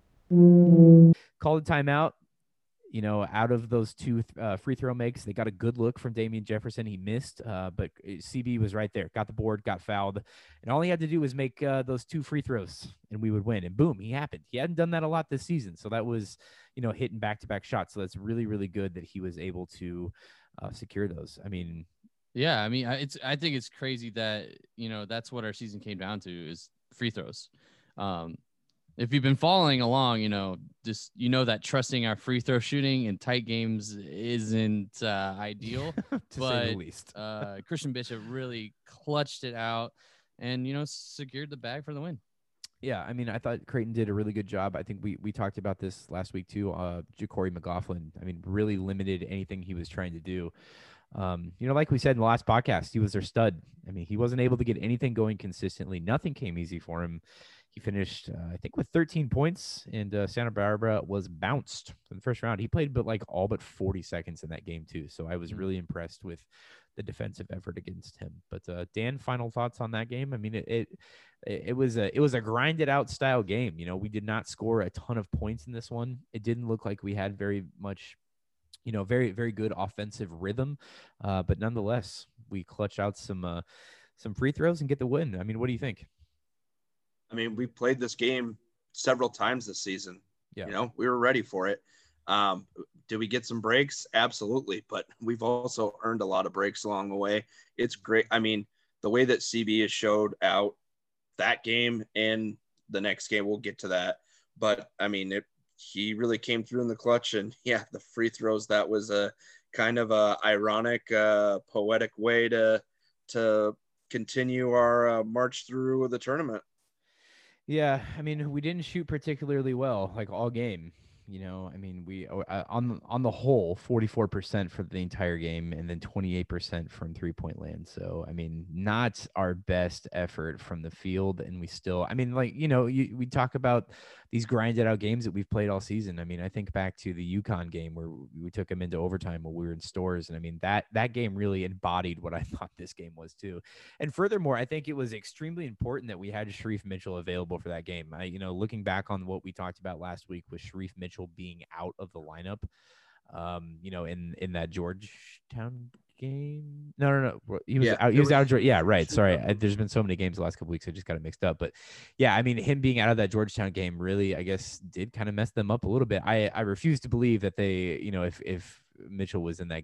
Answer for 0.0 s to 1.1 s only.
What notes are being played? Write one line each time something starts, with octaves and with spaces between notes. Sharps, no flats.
F3
E3